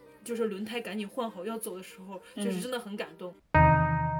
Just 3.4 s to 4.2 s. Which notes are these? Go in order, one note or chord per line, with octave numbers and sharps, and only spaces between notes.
E2 C3 D#3 D#4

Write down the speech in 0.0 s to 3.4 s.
就是轮胎赶紧换好，要走的时候，就是真的很感动。